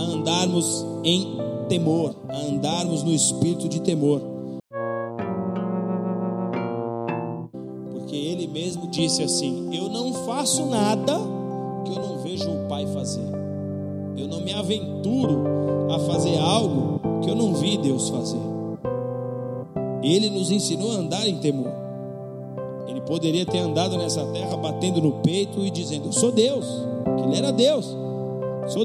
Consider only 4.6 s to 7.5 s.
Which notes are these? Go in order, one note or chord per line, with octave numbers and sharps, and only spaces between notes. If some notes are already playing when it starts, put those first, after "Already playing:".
A#2 C#5
G2 F#3 G3
G#3
B2 A#4
B2 E3 A5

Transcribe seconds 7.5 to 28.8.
Porque ele mesmo disse assim: Eu não faço nada que eu não vejo o Pai fazer. Eu não me aventuro a fazer que eu não vi Deus fazer. Ele nos ensinou a andar em temor. Ele poderia ter andado nessa terra batendo no peito e dizendo: Eu sou Deus, que ele era Deus. Sou